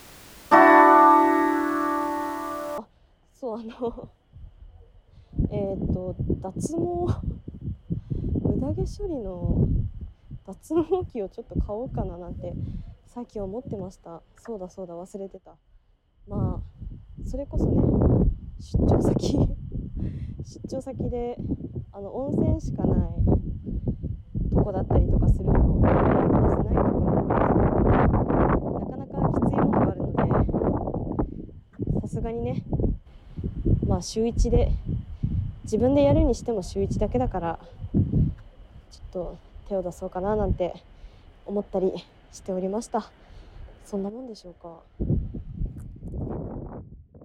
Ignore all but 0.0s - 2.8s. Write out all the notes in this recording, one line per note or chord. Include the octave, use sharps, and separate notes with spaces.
D4 E4 F#4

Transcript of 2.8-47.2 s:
あ、そう、あのえっと、脱毛無駄毛処理の脱毛器をちょっと買おうかななんてさっき思ってましたそうだそうだ忘れてたまあそれこそね出張先出張先であの温泉しかないとこだったりとかするとメンテナンスないところだったりするとなかなかきついものがあるのでさすがにね。まあ週1で 自分でやるにしても週1だけだから ちょっと手を出そうかななんて思ったりしておりました。そんなもんでしょうか。